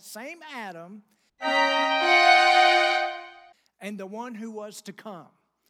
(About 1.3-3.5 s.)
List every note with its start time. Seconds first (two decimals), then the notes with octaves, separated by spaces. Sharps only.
1.43 C#4 D#5 G5 A#5 B6
2.02 F4 F#5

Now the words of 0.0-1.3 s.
same Adam